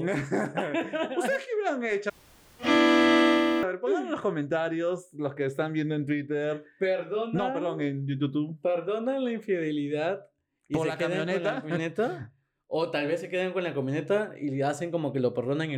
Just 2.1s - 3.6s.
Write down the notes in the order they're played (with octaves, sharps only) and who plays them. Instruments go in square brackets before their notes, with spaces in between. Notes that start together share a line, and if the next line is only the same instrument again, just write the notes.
[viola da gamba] B3 D4 E4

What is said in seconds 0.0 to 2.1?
¿Ustedes qué hubieran hecho?